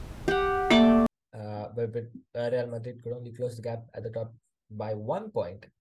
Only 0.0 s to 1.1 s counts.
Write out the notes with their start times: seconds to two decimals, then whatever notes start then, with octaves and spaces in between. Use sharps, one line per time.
0.28 G4 F#5
0.70 A3 A#3 D5 D6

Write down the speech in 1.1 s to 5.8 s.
uh, but, but uh, Real Madrid could only close the gap at the top by one point,